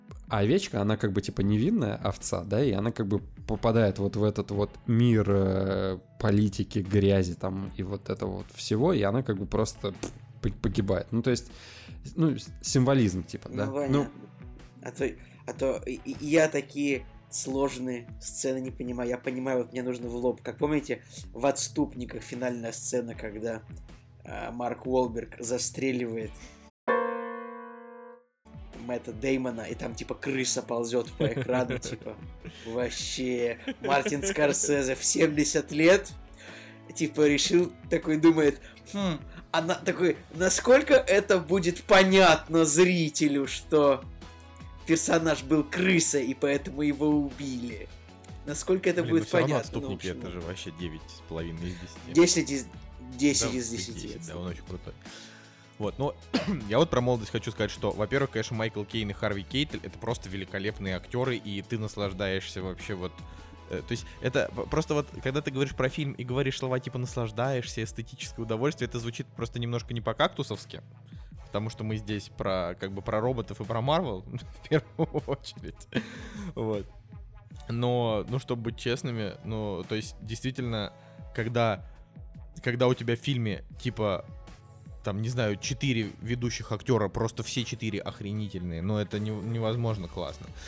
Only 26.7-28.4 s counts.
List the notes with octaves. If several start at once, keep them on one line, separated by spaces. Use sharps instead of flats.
A#3 B4 C5 C#6 A6